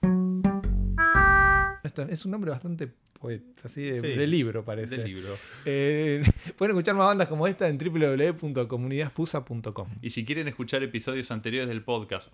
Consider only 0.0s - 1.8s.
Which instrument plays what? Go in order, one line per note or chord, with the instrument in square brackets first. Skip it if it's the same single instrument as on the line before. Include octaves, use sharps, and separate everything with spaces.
[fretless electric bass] F#3
G3
F#1
[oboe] E4
[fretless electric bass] F1 B1 [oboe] G4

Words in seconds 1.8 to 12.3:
esto. Es un nombre bastante así de, Sí, de libro, parece. Del libro. Eh, pueden escuchar más bandas como esta en www.comunidadfusa.com. Y si quieren escuchar episodios anteriores del podcast